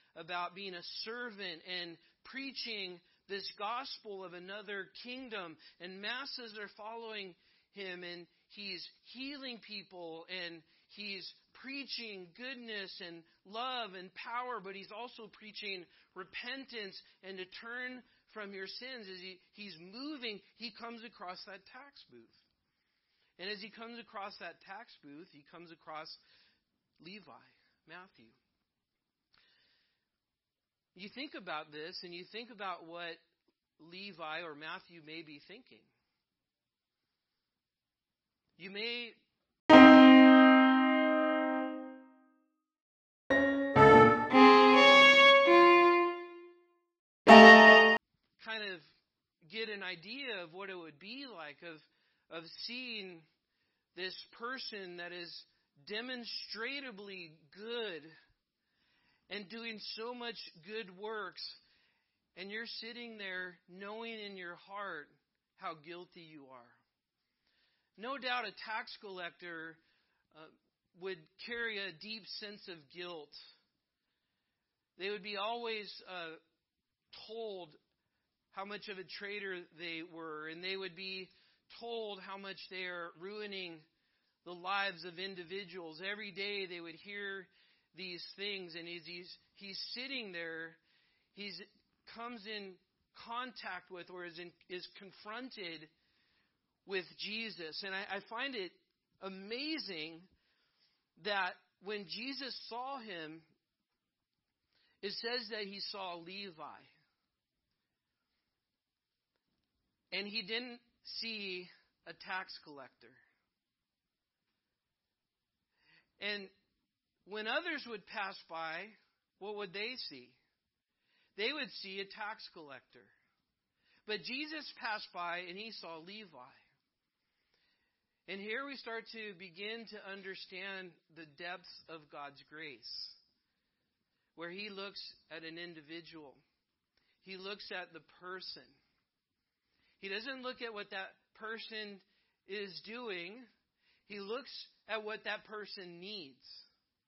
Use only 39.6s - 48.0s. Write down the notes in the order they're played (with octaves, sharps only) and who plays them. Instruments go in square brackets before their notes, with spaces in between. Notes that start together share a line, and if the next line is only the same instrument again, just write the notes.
[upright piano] C4 D#4
C#4 A#6
[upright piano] C#2 [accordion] A4
[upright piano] A#2 D4
[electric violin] C4 G#4
C#5
F4
[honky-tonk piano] A3 [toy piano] G4 F5 G#5 [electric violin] D#5 A#5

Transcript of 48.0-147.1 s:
kind of get an idea of what it would be like of, of seeing this person that is demonstrably good and doing so much good works, and you're sitting there knowing in your heart how guilty you are. No doubt a tax collector uh, would carry a deep sense of guilt. They would be always uh, told how much of a traitor they were, and they would be told how much they are ruining the lives of individuals. Every day they would hear these things, and as he's, he's sitting there, he comes in contact with or is, in, is confronted with Jesus. And I, I find it amazing that when Jesus saw him, it says that he saw Levi. And he didn't see a tax collector. And when others would pass by, what would they see? They would see a tax collector. But Jesus passed by and he saw Levi. And here we start to begin to understand the depths of God's grace, where He looks at an individual, He looks at the person. He doesn't look at what that person is doing, He looks at what that person needs.